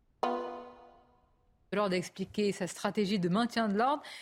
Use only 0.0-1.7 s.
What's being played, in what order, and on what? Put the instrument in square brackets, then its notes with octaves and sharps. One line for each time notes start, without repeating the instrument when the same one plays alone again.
[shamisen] B3 F4